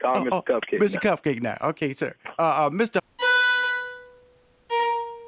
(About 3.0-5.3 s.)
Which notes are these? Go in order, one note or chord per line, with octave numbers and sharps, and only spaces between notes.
B4
A#4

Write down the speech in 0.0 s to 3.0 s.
Call me Mr. Cupcake. Mr. now. Cupcake now. Okay, sir. Uh, uh, Mr.